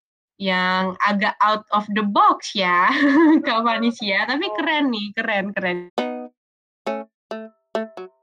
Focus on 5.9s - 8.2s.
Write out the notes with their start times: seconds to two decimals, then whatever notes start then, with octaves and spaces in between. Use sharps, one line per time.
5.98 B3 D#4
6.86 A3 C#4
7.31 A3
7.75 A3
7.97 F#3